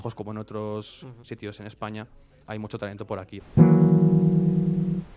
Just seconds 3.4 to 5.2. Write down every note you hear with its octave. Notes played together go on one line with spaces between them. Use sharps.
D#3 E3 F#3 A#3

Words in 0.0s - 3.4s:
ojos como en otros sitios en España, hay mucho talento por aquí.